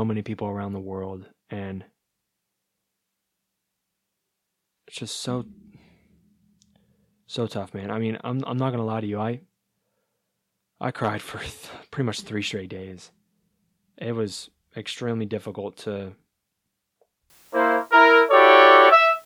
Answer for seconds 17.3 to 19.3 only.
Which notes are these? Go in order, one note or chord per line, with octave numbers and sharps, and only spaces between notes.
A#3 E4 C5
E4 A#4
E4 F#4 G4 A4 C#5 D5
E5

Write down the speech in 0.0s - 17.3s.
many people around the world, and it's just so so tough, man. I mean, I'm I'm not gonna lie to you. I I cried for th- pretty much three straight days. It was extremely difficult to